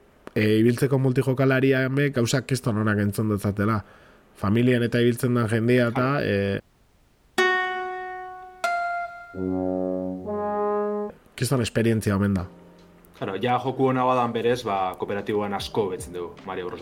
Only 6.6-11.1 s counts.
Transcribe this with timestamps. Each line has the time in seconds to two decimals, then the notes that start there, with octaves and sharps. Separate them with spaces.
7.38 F#4
8.64 F5
9.35 F#2
10.26 G#3